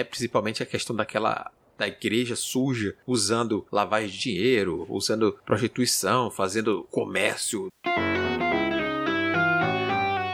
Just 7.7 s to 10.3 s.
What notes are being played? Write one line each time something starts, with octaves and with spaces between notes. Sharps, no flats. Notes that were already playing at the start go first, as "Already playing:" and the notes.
F4
F#1 E4
F#4
E2
F4
C#2 E4
E4
C#3 D#4
G2 E4
E3 F4
A1 F#4
G2 G4
F#4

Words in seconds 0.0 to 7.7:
Principalmente a questão daquela da igreja suja, usando lavagem de dinheiro, usando prostituição, fazendo comércio,